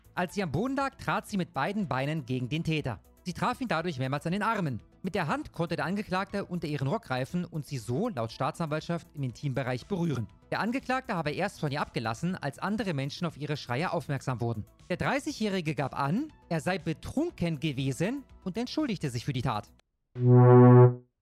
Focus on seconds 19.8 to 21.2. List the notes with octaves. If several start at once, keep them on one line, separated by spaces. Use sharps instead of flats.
B2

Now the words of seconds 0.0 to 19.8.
Als sie am Boden lag, trat sie mit beiden Beinen gegen den Täter. Sie traf ihn dadurch mehrmals an den Armen. Mit der Hand konnte der Angeklagte unter ihren Rock greifen und sie so, laut Staatsanwaltschaft, im Intimbereich berühren. Der Angeklagte habe erst von ihr abgelassen, als andere Menschen auf ihre Schreie aufmerksam wurden. Der 30-Jährige gab an, er sei betrunken gewesen und entschuldigte sich für die Tat.